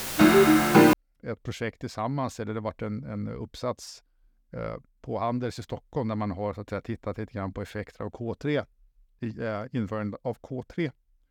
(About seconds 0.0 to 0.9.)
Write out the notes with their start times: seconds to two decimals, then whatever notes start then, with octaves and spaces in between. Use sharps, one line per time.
0.18 D2 D3 F3 A3 D#4
0.33 G4
0.46 D#4
0.74 A2 F3 A#3 D4 D#4 G4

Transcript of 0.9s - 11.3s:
ett projekt tillsammans, eller det har varit en, en uppsats eh, på Handels i Stockholm där man har så att säga, tittat lite grann på effekter av K3 i eh, införandet av K3.